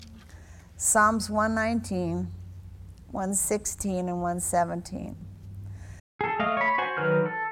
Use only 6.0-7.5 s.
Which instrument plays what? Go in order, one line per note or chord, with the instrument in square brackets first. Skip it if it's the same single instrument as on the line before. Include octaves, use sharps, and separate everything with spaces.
[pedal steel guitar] G#4 A4
A3 D#5 F5
C#5 B5
F#4 C5 G#5
D#3 F#3 B4 F6 G6
A4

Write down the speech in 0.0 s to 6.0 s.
Psalms 119, 116, and 117.